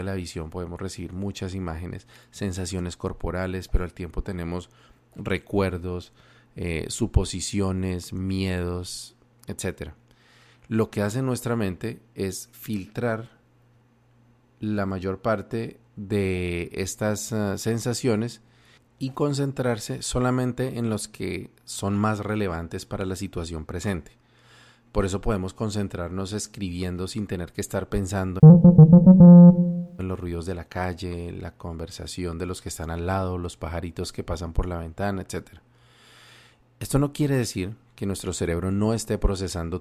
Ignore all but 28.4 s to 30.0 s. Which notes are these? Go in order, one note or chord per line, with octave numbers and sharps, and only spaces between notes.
D#3
F3
F3
D#3
F3
F#3
F3